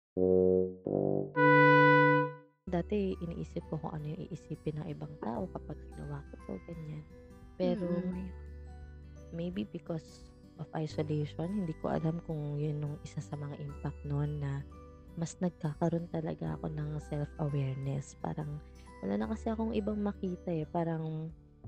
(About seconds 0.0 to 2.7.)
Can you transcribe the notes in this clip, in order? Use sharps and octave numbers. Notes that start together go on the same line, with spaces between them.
F#2
G1
D3 B4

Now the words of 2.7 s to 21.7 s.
dati iniisip ko kung ano yung iisipin ng ibang tao kapag ginawa ko to, ganyan. Pero Mm-mm. maybe because of isolation, hindi ko alam kung yun yung isa sa mga impact noon na mas nagkakaroon talaga ako ng self-awareness. Parang wala na kasi akong ibang makita eh. Parang